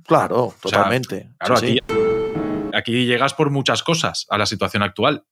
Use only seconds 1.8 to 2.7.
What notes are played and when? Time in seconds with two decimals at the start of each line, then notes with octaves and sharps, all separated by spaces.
1.89 B1 A2 E3 G3 A4
2.35 D#2 D#3 G#3 C#4 E4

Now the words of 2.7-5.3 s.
aquí, llegas por muchas cosas a la situación actual.